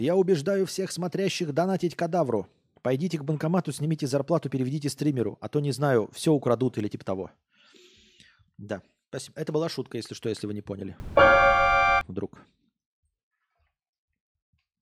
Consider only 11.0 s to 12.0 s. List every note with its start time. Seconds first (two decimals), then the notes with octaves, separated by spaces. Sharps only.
11.17 C#5 F5 G5 D6 F6 G6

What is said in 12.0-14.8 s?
вдруг.